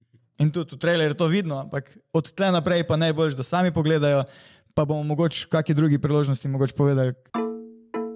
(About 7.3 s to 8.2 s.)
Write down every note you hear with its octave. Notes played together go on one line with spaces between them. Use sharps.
A#3 E4 A4 D6
A#3 E4 A4